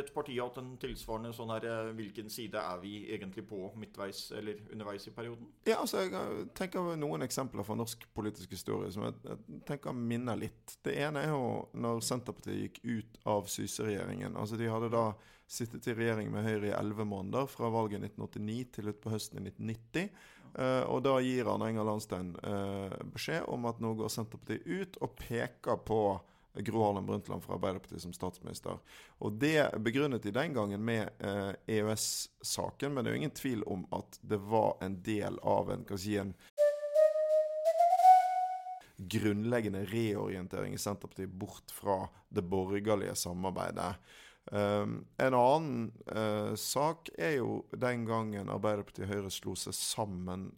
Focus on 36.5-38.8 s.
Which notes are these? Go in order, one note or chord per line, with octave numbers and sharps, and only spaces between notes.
D5
D#5
D#5
E5
F5
F#5
F5
F#5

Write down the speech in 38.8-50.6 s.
grunnleggende reorientering i Senterpartiet bort fra det borgerlige samarbeidet. Um, en annen uh, sak er jo den gangen Arbeiderpartiet og Høyre slo seg sammen